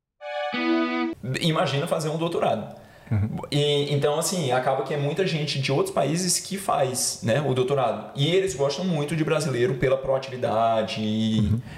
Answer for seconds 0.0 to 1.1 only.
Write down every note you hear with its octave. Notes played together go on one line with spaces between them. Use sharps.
D5 F#5 G#5
B3 E4